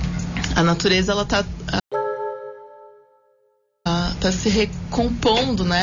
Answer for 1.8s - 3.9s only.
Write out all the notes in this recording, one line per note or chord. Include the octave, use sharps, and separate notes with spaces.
G#4 C5 D5 A5 E6 G#6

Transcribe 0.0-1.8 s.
A natureza ela tá,